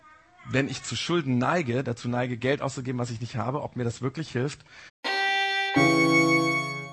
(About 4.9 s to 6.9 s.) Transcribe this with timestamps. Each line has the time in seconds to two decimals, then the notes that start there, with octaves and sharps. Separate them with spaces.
5.04 G4
5.76 C#3 E3 C#6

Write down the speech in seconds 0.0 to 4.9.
wenn ich zu Schulden neige, dazu neige, Geld auszugeben, was ich nicht habe, ob mir das wirklich hilft,